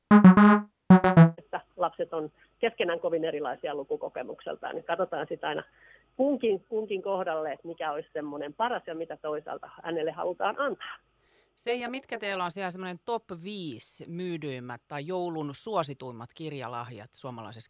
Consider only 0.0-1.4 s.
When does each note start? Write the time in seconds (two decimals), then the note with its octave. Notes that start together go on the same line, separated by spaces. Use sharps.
0.11 G#3
0.24 F#3
0.37 G#3
0.90 F#3
1.04 F#3
1.17 E3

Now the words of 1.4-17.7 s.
että lapset on keskenään kovin erilaisia lukukokemukseltaan, niin katsotaan sitä aina kunkin, kunkin kohdalle, että mikä olisi semmoinen paras ja mitä toisaalta hänelle halutaan antaa. Se ja mitkä teillä on siellä semmoinen top 5 myydyimmät tai joulun suosituimmat kirjalahjat suomalaisessa